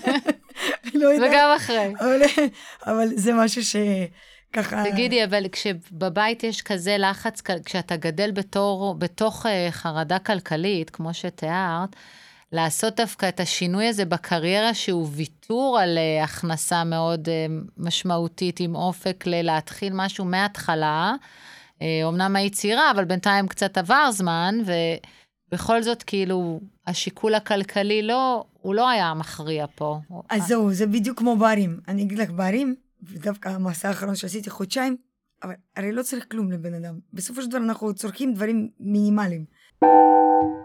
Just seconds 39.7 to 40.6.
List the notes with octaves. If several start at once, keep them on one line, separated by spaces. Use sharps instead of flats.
D#4 B4 F#5 G5 A5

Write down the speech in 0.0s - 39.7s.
לא וגם אחרי. אבל, אבל זה משהו שככה... תגידי, אבל כשבבית יש כזה לחץ, כשאתה גדל בתור, בתוך אה, חרדה כלכלית, כמו שתיארת, לעשות דווקא את השינוי הזה בקריירה שהוא ויתור על uh, הכנסה מאוד uh, משמעותית עם אופק ללהתחיל משהו מההתחלה. אומנם היית צעירה, אבל בינתיים קצת עבר זמן, ובכל זאת, כאילו, השיקול הכלכלי לא, הוא לא היה מכריע פה. אז זהו, זה בדיוק כמו ברים. אני אגיד לך, ברים, ודווקא המסע האחרון שעשיתי חודשיים, אבל הרי לא צריך כלום לבן אדם. בסופו של דבר אנחנו צורכים דברים מינימליים.